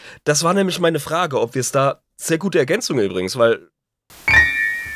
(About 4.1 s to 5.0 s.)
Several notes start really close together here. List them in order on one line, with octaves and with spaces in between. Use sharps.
C#7 D7 A6 A#6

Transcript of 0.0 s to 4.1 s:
Das war nämlich meine Frage, ob wir es da. Sehr gute Ergänzung übrigens, weil